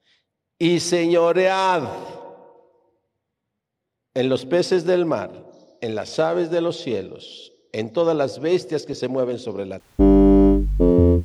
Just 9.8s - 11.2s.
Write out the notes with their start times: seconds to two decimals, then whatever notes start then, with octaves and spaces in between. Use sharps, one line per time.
9.99 G1 G2
10.79 F2
10.98 E2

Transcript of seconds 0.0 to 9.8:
y señoread en los peces del mar, en las aves de los cielos, en todas las bestias que se mueven sobre la